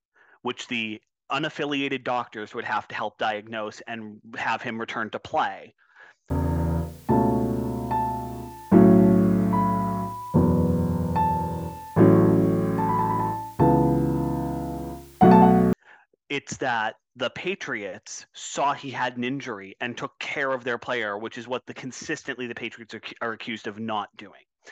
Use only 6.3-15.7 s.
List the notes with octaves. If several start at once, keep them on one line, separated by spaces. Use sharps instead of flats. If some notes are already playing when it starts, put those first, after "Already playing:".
Already playing: E1 E2 C#3
C#2 B2 A3 C#4 A5
A5
B1 A2 F#3 A3 C#4
B5
F#1 E2 B2 B3
A5
A1 A2 F#3 C#4
A5
B5
A5
B5
A5
C#2 C#3 E3 B3 A5
B1 B2 F#3 A3 F#5
A5
F#5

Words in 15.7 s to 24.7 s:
It's that the Patriots saw he had an injury and took care of their player, which is what the consistently the Patriots are, are accused of not doing.